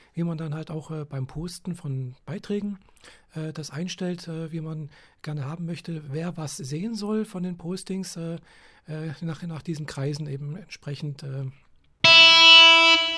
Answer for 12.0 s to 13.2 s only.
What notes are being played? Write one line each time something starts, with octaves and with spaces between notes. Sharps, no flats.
E4